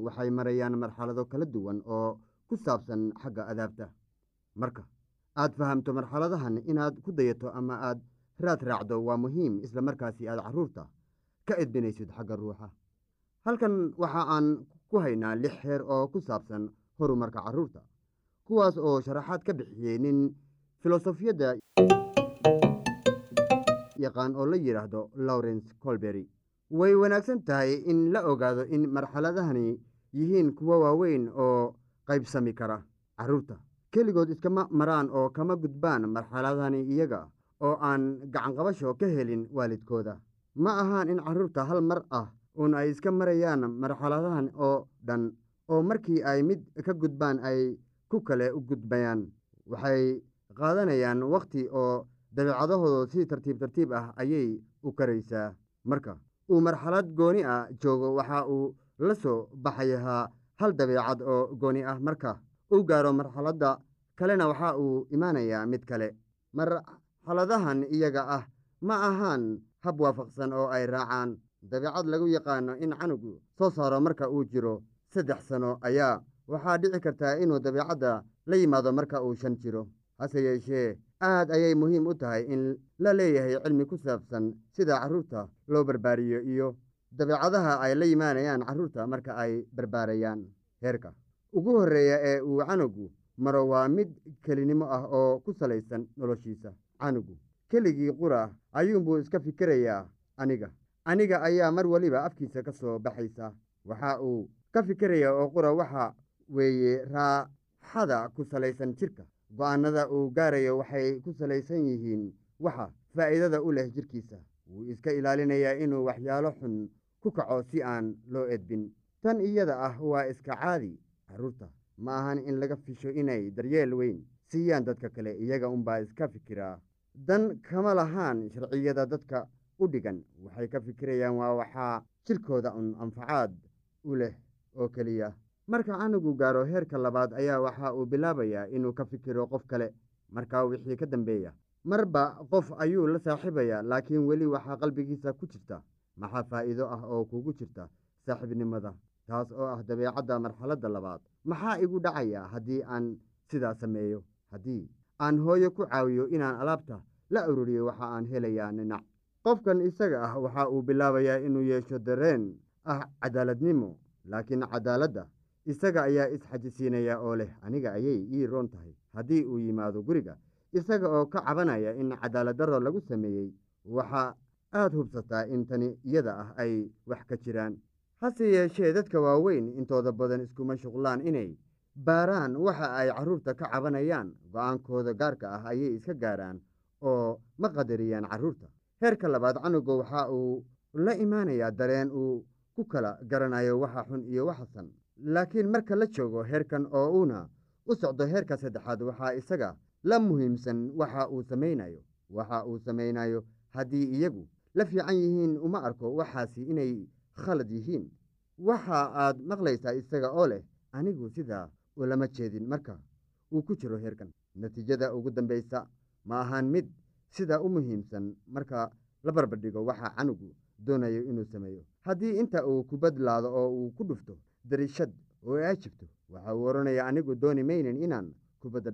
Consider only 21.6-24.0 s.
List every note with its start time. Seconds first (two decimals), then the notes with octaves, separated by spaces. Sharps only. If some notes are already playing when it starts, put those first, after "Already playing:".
21.78 F#2
21.90 G4
22.17 C#4
22.45 D#3
22.63 C#2
22.86 A5
23.06 C5
23.37 D5
23.50 C4
23.68 D#5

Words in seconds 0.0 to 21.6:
waxay marayaan marxalado kala duwan oo ku saabsan xagga adaabta. Marka aad fahamto marxaladahan inaad ku dayato ama aad raad raacdo waa muhiim isla markaasi aad carruurta ka edbinaysid xagga ruuxa. Halkan waxa aan ku haynaa lix heer oo ku saabsan horumarka carruurta kuwaas oo sharaxaad ka bixiyey nin filosofiyadda